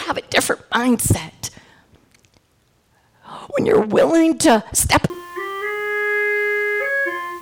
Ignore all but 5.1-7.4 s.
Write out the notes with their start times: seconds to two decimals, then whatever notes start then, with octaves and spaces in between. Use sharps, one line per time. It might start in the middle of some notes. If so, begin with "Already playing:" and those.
Already playing: F4
5.37 G4
5.62 G#4
6.81 C#5
7.06 F4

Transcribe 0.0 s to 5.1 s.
have a different mindset, when you're willing to step